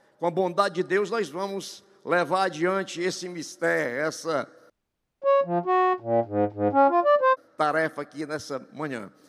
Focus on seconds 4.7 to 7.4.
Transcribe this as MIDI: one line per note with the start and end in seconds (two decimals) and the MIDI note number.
5.24 5.40 73
5.44 5.58 53
5.65 5.93 66
6.00 6.20 46
6.25 6.44 44
6.52 6.68 44
6.73 6.87 61
6.89 7.00 65
7.05 7.15 74
7.21 7.32 72